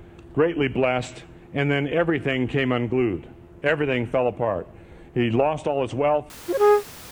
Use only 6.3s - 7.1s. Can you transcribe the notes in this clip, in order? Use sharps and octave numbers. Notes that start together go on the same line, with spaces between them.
F4
C#5
G#4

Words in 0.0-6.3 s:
greatly blessed and then everything came unglued. Everything fell apart. He lost all his wealth.